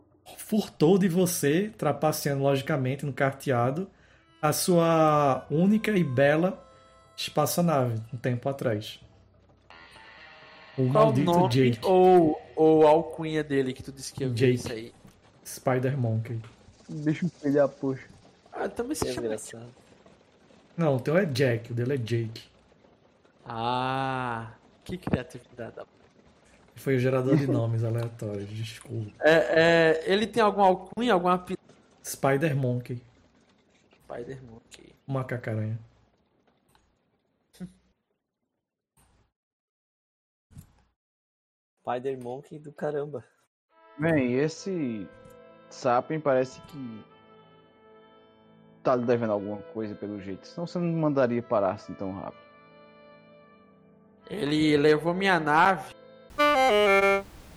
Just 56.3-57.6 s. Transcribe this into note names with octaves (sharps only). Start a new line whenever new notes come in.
D4
C4
G#3
G3
G3